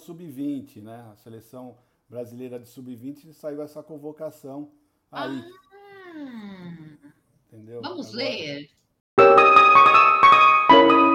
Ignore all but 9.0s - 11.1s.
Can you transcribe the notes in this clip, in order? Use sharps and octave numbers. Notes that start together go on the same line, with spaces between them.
G4 A#4 C#5 E6
D#6
D#6
C#6
D#6
E6
C#6
D#6
C#4 E4 A#4 C#5 B5
D#6